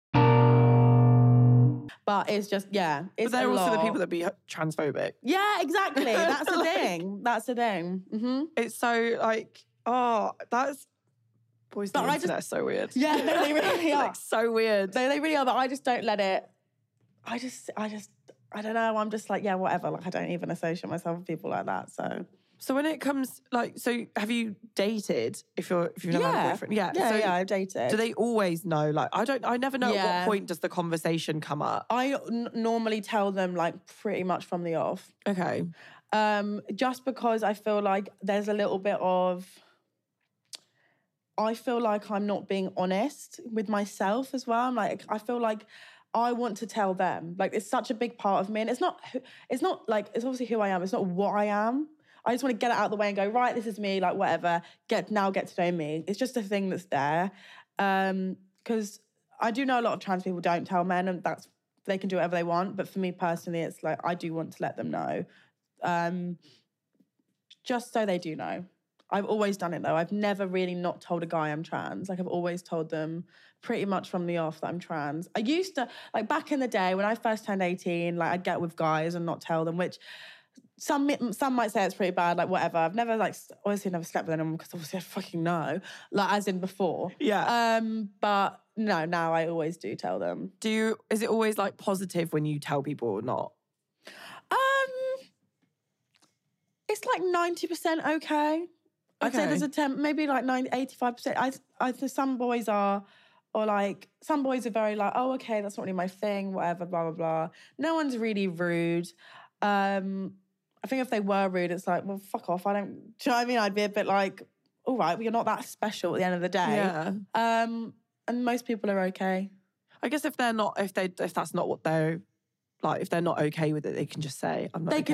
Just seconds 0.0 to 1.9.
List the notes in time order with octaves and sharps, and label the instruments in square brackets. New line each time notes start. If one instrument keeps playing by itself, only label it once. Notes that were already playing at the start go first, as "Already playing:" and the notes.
[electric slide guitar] B2 D4 A#4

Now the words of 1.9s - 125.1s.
But it's just yeah, it's But they're also the people that be transphobic. Yeah, exactly. That's the Like- thing. That's the thing. Hmm It's so like, oh, that's boys. The But I internet is so weird. Yeah, no, they really are. like so weird. No, they really are. But I just don't let it. I just, I just, I don't know. I'm just like, yeah, whatever. Like, I don't even associate myself with people like that. So So when it comes like, so have you dated? If you're if you've never had a yeah, boyfriend, yeah, yeah, So yeah. I've dated. Do they always know? Like, I don't. I never know at Yeah. what point does the conversation come up. I n- normally tell them like pretty much from the off. Okay. Um, just because I feel like there's a little bit of. I feel like I'm not being honest with myself as well. I'm like, I feel like I want to tell them. Like, it's such a big part of me, and it's not. It's not like it's obviously who I am. It's not what I am. I just want to get it out of the way and go right. This is me. Like whatever. Get now. Get to know me. It's just a thing that's there. Because I do know a lot of trans people don't tell men, and that's they can do whatever they want. But for me personally, it's like I do want to let them know um, just so they do know. I've always done it though. I've never really not told a guy I'm trans. Like I've always told them pretty much from the off that I'm trans. I used to like back in the day when I first turned 18, like I'd get with guys and not tell them, which some some might say it's pretty bad, like whatever. I've never like obviously never slept with anyone because obviously I fucking know, like as in before. Yeah. Um, but no, now I always do tell them. Do you? Is it always like positive when you tell people or not? Um, it's like ninety percent okay. I'd say there's a temp, maybe like 90, 85 percent. I, I think some boys are, or like some boys are very like, oh, okay, that's not really my thing, whatever, blah blah blah. No one's really rude. Um, I think if they were rude, it's like, well, fuck off. I don't. Do you know what I mean? I'd be a bit like, all right, well, you're not that special at the end of the day. Yeah. Um, and most people are okay. I guess if they're not, if they, if that's not what they're like, if they're not okay with it, they can just say, "I'm not." They okay